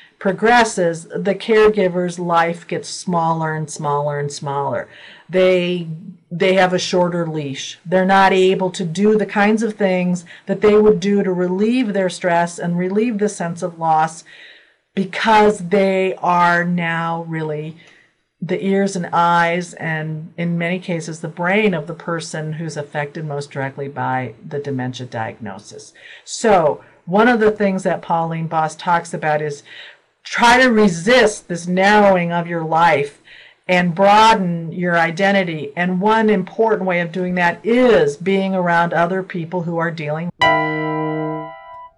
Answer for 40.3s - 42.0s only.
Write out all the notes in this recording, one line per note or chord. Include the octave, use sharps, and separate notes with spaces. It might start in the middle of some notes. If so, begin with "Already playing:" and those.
D#3 E5 F5 G5 B5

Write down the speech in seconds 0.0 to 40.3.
progresses, the caregiver's life gets smaller and smaller and smaller. They they have a shorter leash. They're not able to do the kinds of things that they would do to relieve their stress and relieve the sense of loss because they are now really the ears and eyes, and in many cases, the brain of the person who's affected most directly by the dementia diagnosis. So, one of the things that Pauline Boss talks about is try to resist this narrowing of your life and broaden your identity. And one important way of doing that is being around other people who are dealing